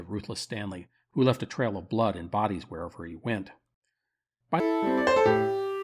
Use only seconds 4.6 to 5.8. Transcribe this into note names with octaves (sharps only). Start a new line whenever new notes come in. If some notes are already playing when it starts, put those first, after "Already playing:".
Already playing: E4 A4
G3 C4
D5
C5
A4
A2 G4